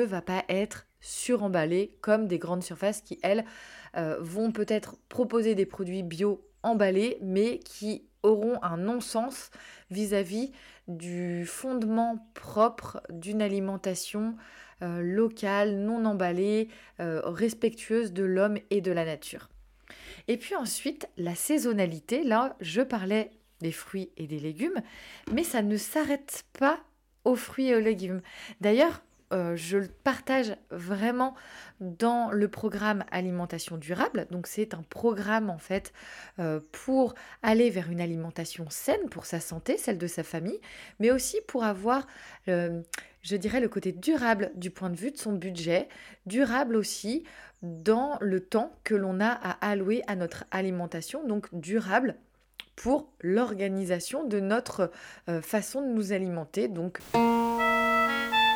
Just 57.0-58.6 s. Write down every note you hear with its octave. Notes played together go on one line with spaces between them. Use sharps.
A#3
E5
C#4
A5